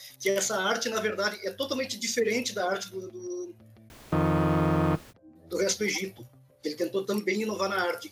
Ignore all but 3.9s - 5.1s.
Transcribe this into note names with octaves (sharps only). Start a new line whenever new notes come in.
F2 D#3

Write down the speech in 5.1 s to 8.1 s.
do resto do Egito. Ele tentou também inovar na arte.